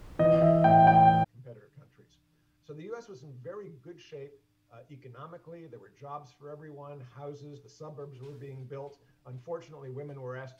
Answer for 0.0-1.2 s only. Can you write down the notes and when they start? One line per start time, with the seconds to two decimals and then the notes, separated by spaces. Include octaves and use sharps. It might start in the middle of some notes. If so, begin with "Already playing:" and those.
0.19 E3 D#5
0.42 E5
0.64 A2 G5
0.87 G5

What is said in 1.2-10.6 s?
competitor countries. So the US was in very good shape uh, economically. There were jobs for everyone, houses, the suburbs were being built. Unfortunately, women were asked